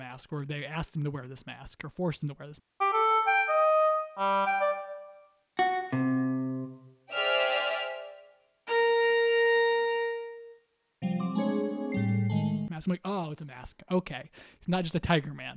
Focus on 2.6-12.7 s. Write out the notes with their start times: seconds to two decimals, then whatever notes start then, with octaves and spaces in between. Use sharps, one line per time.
2.81 G4
2.93 A4
3.27 G5
3.49 D#5
4.18 G3
4.47 G5
4.61 D5
5.59 F#4
5.92 C3
7.11 G#4 C5 D5 E5 G5 F6
8.67 A#4 A#5
11.02 C3 F3 G3
11.19 F#3 C4 D6
11.35 G#3 A3 C4 D4 G#4 C#5
11.92 A2 G3 C7
12.30 D#3 G#3 A3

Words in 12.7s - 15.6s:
mask. I'm like, oh, it's a mask. Okay. He's not just a Tiger Man.